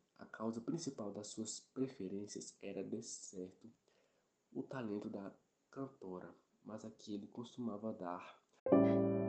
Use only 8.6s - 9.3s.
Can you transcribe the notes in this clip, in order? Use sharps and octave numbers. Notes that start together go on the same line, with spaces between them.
C5
A1 A2 G3 D5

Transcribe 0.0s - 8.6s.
A causa principal das suas preferências era, de certo, o talento da cantora, mas a que ele costumava dar